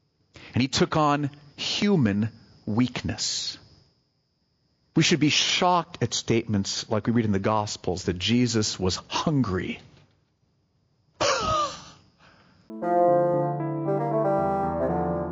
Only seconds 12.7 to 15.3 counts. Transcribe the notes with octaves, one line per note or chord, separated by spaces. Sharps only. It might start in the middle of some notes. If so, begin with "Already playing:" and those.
Already playing: A3 E4
F3 E4
D3
D3
E4
D3 G3
A#3
A3 E4
G3
E2
E2
C3
D3 F3
F3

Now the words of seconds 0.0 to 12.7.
And he took on human weakness. We should be shocked at statements like we read in the Gospels that Jesus was hungry, that